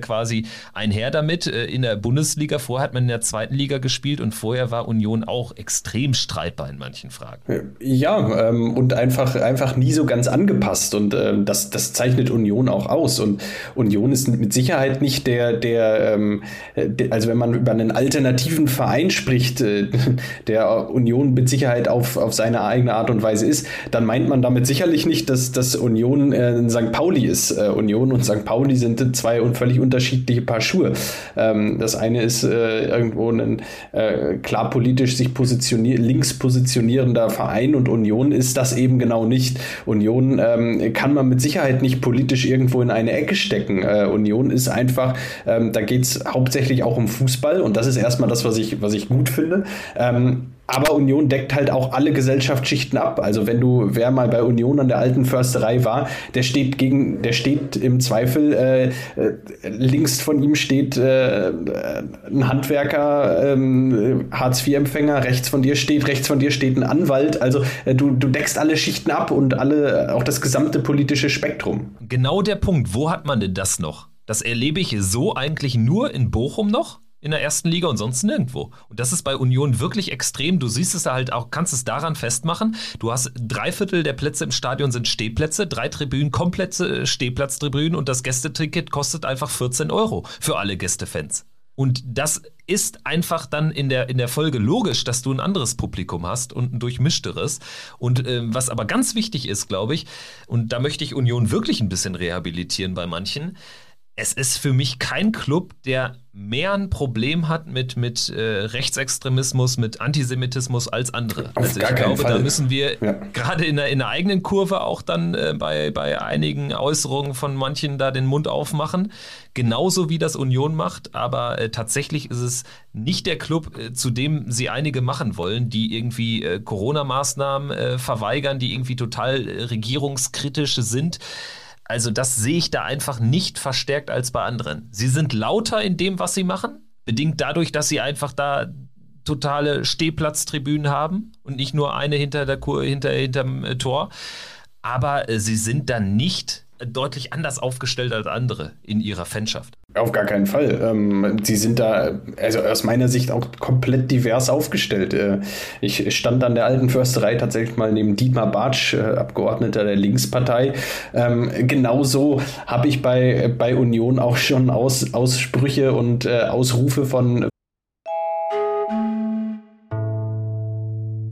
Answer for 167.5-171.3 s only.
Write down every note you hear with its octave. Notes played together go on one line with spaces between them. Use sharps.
E5 G#5
G#4
A3
A2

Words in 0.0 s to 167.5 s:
quasi einher damit. Äh, in der Bundesliga, vorher hat man in der zweiten Liga gespielt und vorher war Union auch extrem streitbar in manchen Fragen. Ja, ähm, und einfach, einfach nie so ganz angepasst und ähm, das, das zeichnet Union auch aus und Union ist mit Sicherheit nicht der, der der, ähm, also wenn man über einen alternativen Verein spricht, äh, der Union mit Sicherheit auf, auf seine eigene Art und Weise ist, dann meint man damit sicherlich nicht, dass, dass Union äh, St. Pauli ist. Äh, Union und St. Pauli sind zwei und völlig unterschiedliche Paar Schuhe. Ähm, das eine ist äh, irgendwo ein äh, klar politisch sich positionier links positionierender Verein und Union ist das eben genau nicht. Union ähm, kann man mit Sicherheit nicht politisch irgendwo in eine Ecke stecken. Äh, Union ist einfach ähm, da geht es hauptsächlich auch um Fußball und das ist erstmal das, was ich, was ich gut finde. Ähm, aber Union deckt halt auch alle Gesellschaftsschichten ab. Also wenn du, wer mal bei Union an der alten Försterei war, der steht gegen, der steht im Zweifel, äh, äh links von ihm steht äh, ein Handwerker, ähm, Hartz-IV-Empfänger, rechts von dir steht, rechts von dir steht ein Anwalt. Also äh, du, du deckst alle Schichten ab und alle, auch das gesamte politische Spektrum. Genau der Punkt. Wo hat man denn das noch? Das erlebe ich so eigentlich nur in Bochum noch in der ersten Liga und sonst nirgendwo. Und das ist bei Union wirklich extrem. Du siehst es halt auch, kannst es daran festmachen. Du hast drei Viertel der Plätze im Stadion sind Stehplätze, drei Tribünen, komplette Stehplatztribünen und das Gästeticket kostet einfach 14 Euro für alle Gästefans. Und das ist einfach dann in der, in der Folge logisch, dass du ein anderes Publikum hast und ein durchmischteres. Und äh, was aber ganz wichtig ist, glaube ich, und da möchte ich Union wirklich ein bisschen rehabilitieren bei manchen, es ist für mich kein Club, der mehr ein Problem hat mit, mit äh, Rechtsextremismus, mit Antisemitismus als andere. Auf also ich glaube, Fall. da müssen wir ja. gerade in der, in der eigenen Kurve auch dann äh, bei, bei einigen Äußerungen von manchen da den Mund aufmachen. Genauso wie das Union macht, aber äh, tatsächlich ist es nicht der Club, äh, zu dem sie einige machen wollen, die irgendwie äh, Corona-Maßnahmen äh, verweigern, die irgendwie total regierungskritisch sind. Also das sehe ich da einfach nicht verstärkt als bei anderen. Sie sind lauter in dem, was sie machen, bedingt dadurch, dass sie einfach da totale Stehplatztribünen haben und nicht nur eine hinter der Kur, hinter hinterm äh, Tor. Aber äh, sie sind dann nicht deutlich anders aufgestellt als andere in ihrer Fanschaft. Auf gar keinen Fall. Ähm, sie sind da, also aus meiner Sicht auch komplett divers aufgestellt. Äh, ich stand an der alten Försterei tatsächlich mal neben Dietmar Bartsch, äh, Abgeordneter der Linkspartei. Ähm, genauso habe ich bei, bei Union auch schon Aus, Aussprüche und äh, Ausrufe von,